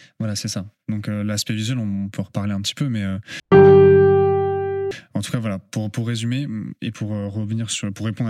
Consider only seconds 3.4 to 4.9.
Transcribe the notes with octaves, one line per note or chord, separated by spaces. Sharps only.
G2 D3 F#3 G4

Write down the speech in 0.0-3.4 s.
Voilà, c'est ça. Donc euh, l'aspect visuel, on peut en reparler un petit peu, mais euh,